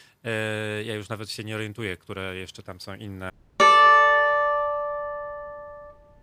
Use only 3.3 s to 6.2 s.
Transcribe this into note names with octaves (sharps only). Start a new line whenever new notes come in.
A4 D5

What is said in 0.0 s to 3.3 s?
E, ja już nawet się nie orientuję, które jeszcze tam są inne.